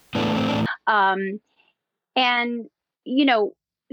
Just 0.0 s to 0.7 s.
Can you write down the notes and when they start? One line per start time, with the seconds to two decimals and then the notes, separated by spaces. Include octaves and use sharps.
0.15 A2 E3 A3 B3 D4
0.36 C4
0.48 D4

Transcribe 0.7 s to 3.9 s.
um, and you know